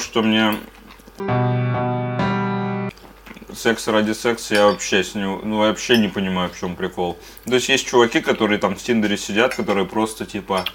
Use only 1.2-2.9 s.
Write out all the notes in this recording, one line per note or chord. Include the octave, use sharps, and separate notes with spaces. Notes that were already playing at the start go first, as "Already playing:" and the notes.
Already playing: G3 G4
B2
B2
G3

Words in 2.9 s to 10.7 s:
секс ради секса я вообще с ним, ну вообще не понимаю, в чем прикол. То есть есть чуваки, которые там в Тиндере сидят, которые просто типа